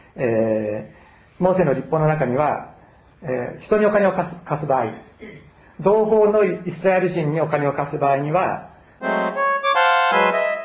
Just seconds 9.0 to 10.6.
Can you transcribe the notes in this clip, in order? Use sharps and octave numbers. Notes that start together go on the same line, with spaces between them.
F#3 G#3 A3 C4 C5
C#5
C#5 D6
C5 F5 F#5 A5 C6
F#3 G#3 B4 G#5 C6 E6
D#5 E5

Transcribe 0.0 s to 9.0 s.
えー、モーセの立法の中には、えー、人にお金を貸す貸す場合、同胞のイスラエル人にお金を貸す場合には、